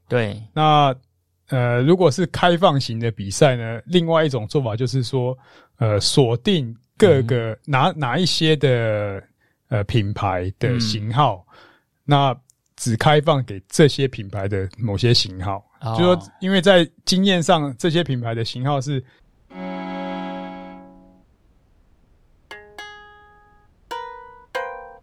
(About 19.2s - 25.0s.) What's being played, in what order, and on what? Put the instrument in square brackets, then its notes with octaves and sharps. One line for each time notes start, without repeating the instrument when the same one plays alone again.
[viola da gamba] F#3 C#4 E4
[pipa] G#3
G#4
A#4 B4
A#3 B4 C5 G5